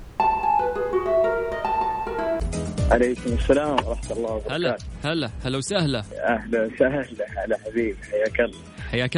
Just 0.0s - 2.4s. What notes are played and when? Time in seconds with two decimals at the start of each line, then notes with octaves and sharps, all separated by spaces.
0.20 A5
0.43 G#5
0.59 B4
0.75 G#4
0.93 F#4
1.06 E5
1.24 A#4
1.52 D#5
1.65 A5
1.81 A5
2.07 A#4
2.18 E4